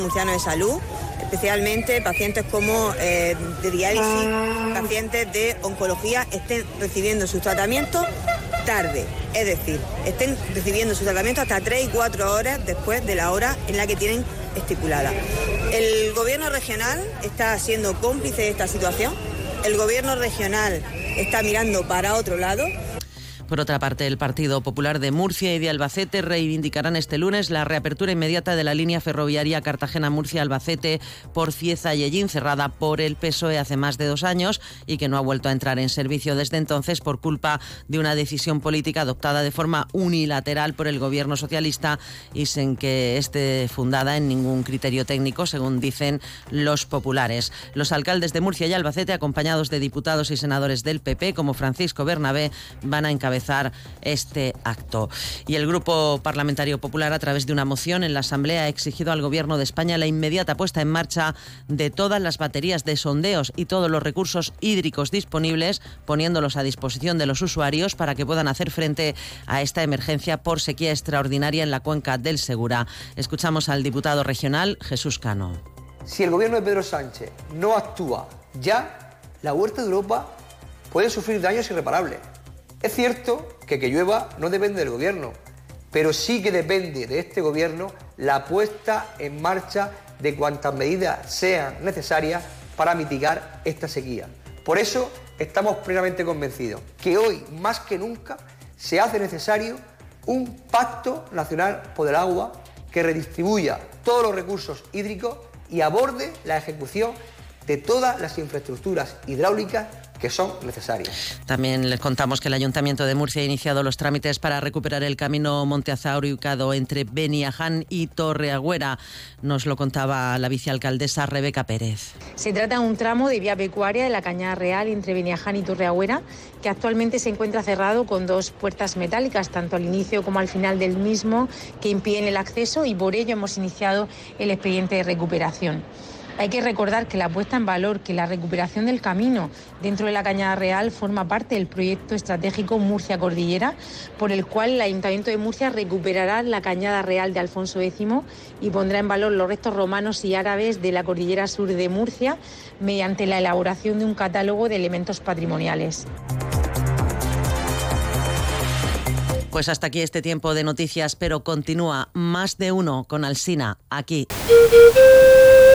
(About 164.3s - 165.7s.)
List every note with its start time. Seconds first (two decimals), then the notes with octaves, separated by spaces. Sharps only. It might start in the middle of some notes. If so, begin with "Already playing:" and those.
164.49 A#4
164.71 A#4
164.95 C5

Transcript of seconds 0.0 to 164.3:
Murciano de Salud, especialmente pacientes como eh, de diálisis, pacientes de oncología, estén recibiendo sus tratamientos tarde, es decir, estén recibiendo su tratamiento hasta 3 y 4 horas después de la hora en la que tienen estipulada. El gobierno regional está siendo cómplice de esta situación el gobierno regional está mirando para otro lado por otra parte, el Partido Popular de Murcia y de Albacete reivindicarán este lunes la reapertura inmediata de la línea ferroviaria Cartagena-Murcia-Albacete por Cieza y Ellín, cerrada por el PSOE hace más de dos años y que no ha vuelto a entrar en servicio desde entonces por culpa de una decisión política adoptada de forma unilateral por el gobierno socialista y sin que esté fundada en ningún criterio técnico, según dicen los populares. Los alcaldes de Murcia y Albacete, acompañados de diputados y senadores del PP, como Francisco Bernabé, van a encabezar este acto. Y el Grupo Parlamentario Popular, a través de una moción en la Asamblea, ha exigido al Gobierno de España la inmediata puesta en marcha de todas las baterías de sondeos y todos los recursos hídricos disponibles, poniéndolos a disposición de los usuarios para que puedan hacer frente a esta emergencia por sequía extraordinaria en la cuenca del Segura. Escuchamos al diputado regional Jesús Cano. Si el gobierno de Pedro Sánchez no actúa ya, la huerta de Europa puede sufrir daños irreparables. Es cierto que que llueva no depende del gobierno, pero sí que depende de este gobierno la puesta en marcha de cuantas medidas sean necesarias para mitigar esta sequía. Por eso estamos plenamente convencidos que hoy, más que nunca, se hace necesario un pacto nacional por el agua que redistribuya todos los recursos hídricos y aborde la ejecución de todas las infraestructuras hidráulicas que son necesarias. También les contamos que el Ayuntamiento de Murcia ha iniciado los trámites para recuperar el camino Monteazaur ubicado entre Beniaján y Torreagüera. Nos lo contaba la vicealcaldesa Rebeca Pérez. Se trata de un tramo de vía pecuaria de la Cañada Real entre Beniaján y Torreagüera que actualmente se encuentra cerrado con dos puertas metálicas, tanto al inicio como al final del mismo, que impiden el acceso y por ello hemos iniciado el expediente de recuperación. Hay que recordar que la puesta en valor, que la recuperación del camino dentro de la Cañada Real forma parte del proyecto estratégico Murcia Cordillera, por el cual el Ayuntamiento de Murcia recuperará la Cañada Real de Alfonso X y pondrá en valor los restos romanos y árabes de la Cordillera Sur de Murcia mediante la elaboración de un catálogo de elementos patrimoniales. Pues hasta aquí este tiempo de noticias, pero continúa más de uno con Alsina aquí